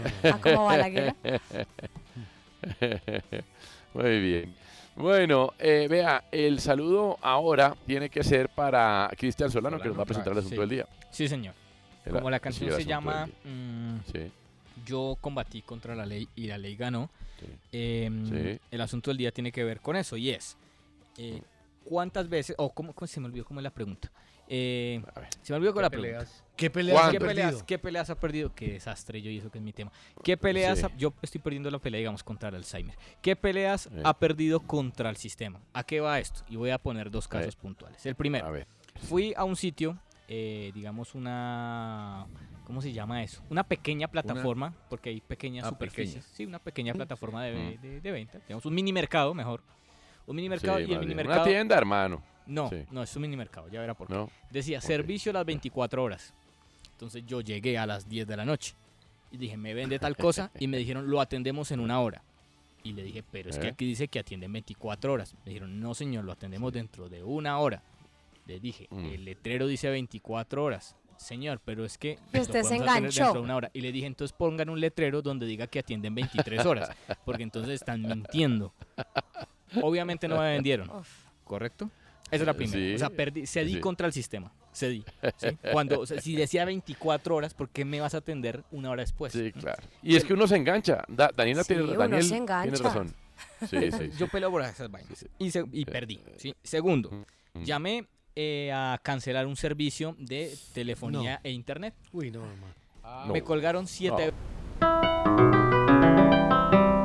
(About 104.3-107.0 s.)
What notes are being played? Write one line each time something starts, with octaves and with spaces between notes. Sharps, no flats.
E4
F#5
G#2
B2
G4
B4
C#3
E3
G3
G5
C4
G3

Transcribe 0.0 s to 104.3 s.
no. Ah, ¿Cómo va la guerra? Muy bien. Bueno, eh, vea, el saludo ahora tiene que ser para Cristian Solano, que nos va a presentar el asunto Sí. del día. Sí, señor. El- Como la canción se asunto llama mm, Sí, Yo combatí contra la ley y la ley ganó. sí. Em, Sí. El asunto del día tiene que ver con eso y es eh, ¿cuántas veces o cómo, cómo se me olvidó cómo es la pregunta? Eh, A ver. se me olvidó con la ¿Qué pregunta. peleas? ¿Qué peleas ¿Qué peleas, ¿Qué peleas ha perdido? Qué desastre yo y eso que es mi tema. ¿Qué peleas Sí. ha- yo estoy perdiendo la pelea digamos contra el Alzheimer? ¿Qué peleas ha perdido contra el sistema? ¿A qué va esto? Y voy a poner dos casos Eh. puntuales. El primero, A ver. fui a un sitio, eh, digamos una, ¿cómo se llama eso? Una pequeña plataforma, porque hay pequeñas Ah, superficies. pequeña. Sí, una pequeña plataforma de, Mm. de- de venta. Digamos un mini mercado, mejor. Un mini mercado Sí, y el mini mercado. Una tienda, hermano. No, Sí. no, es un mini mercado, ya verá por qué. ¿No? Decía, Ok. servicio las 24 horas. Entonces yo llegué a las 10 de la noche y dije, me vende tal cosa y me dijeron, lo atendemos en una hora. Y le dije, pero es que ¿Eh? aquí dice que atienden 24 horas. Me dijeron, no señor, lo atendemos dentro de una hora. Le dije, Mm. el letrero dice 24 horas. Señor, pero es que... Y usted se enganchó. dentro de una hora. Y le dije, entonces pongan un letrero donde diga que atienden 23 horas. Porque entonces están mintiendo. Obviamente no me vendieron. ¿Correcto? Esa es la primera. Sí. O sea, perdí, cedí Sí. contra el sistema. Cedí. ¿sí? Cuando, o sea, si decía 24 horas, ¿por qué me vas a atender una hora después? Sí, claro. Y es que uno se engancha. Da- Daniela Sí, tiene, uno Daniel se tiene engancha. razón. Sí, sí, sí. Yo peleo por esas vainas. Y, se- y perdí. ¿sí? Segundo, Mm. llamé eh, a cancelar un servicio de telefonía e internet. Uy, no. Me colgaron siete No.